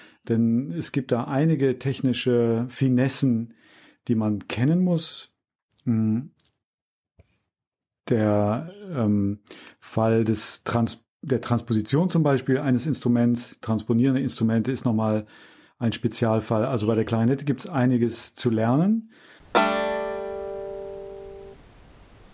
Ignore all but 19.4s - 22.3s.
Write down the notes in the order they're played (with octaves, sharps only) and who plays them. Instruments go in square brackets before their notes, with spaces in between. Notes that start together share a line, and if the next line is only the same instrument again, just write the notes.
[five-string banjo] G3 A3 D4